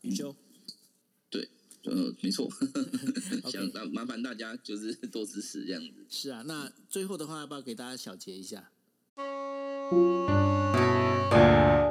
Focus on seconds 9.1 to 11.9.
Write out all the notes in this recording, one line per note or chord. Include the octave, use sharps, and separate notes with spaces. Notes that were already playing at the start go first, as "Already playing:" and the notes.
C#4
F#3 F4
G2 D4
B2 E4 A4
D2 A#2 D4 G#4 G#5